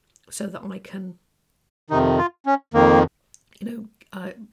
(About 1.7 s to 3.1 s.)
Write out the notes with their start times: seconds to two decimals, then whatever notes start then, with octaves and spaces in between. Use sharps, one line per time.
1.90 F2 C3 D#3 D#4
2.18 F4
2.46 C#4
2.74 F2 D#3 A#3